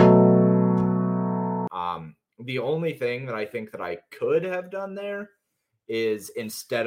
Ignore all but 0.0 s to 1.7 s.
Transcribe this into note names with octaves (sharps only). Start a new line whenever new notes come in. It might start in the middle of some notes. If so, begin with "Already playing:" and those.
Already playing: B2 F#3 A3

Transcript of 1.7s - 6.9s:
Um, the only thing that I think that I could have done there is instead